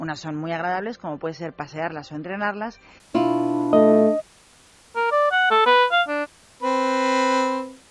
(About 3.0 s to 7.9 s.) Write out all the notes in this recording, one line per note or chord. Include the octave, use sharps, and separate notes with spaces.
B2 D4 E4 F4
A3 D#5
A#4
D5
F#5
A4
B4
F5
D4
C4 B4